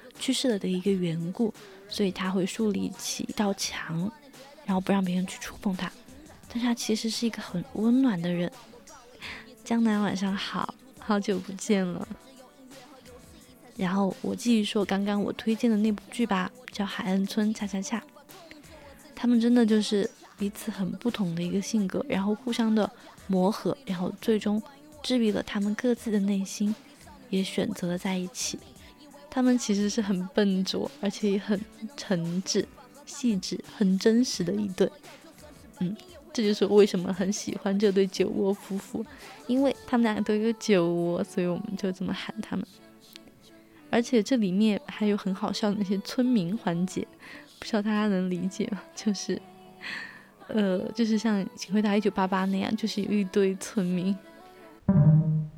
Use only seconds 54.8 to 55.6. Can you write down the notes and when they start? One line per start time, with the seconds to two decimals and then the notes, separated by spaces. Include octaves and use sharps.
54.89 G3
54.96 D3
55.04 D#3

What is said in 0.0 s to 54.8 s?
去世了的一个缘故，所以他会树立起一道墙，然后不让别人去触碰他。但是他其实是一个很温暖的人。江南晚上好，好久不见了。然后我继续说刚刚我推荐的那部剧吧，叫《海岸村恰恰恰》。他们真的就是彼此很不同的一个性格，然后互相的磨合，然后最终治愈了他们各自的内心，也选择了在一起。他们其实是很笨拙，而且也很诚挚、细致、很真实的一对。嗯。这就是为什么很喜欢这对酒窝夫妇，因为他们两个都有酒窝，所以我们就这么喊他们。而且这里面还有很好笑的那些村民环节，不知道大家能理解吗？就是，呃，就是像《请回答一九八八》那样，就是有一堆村民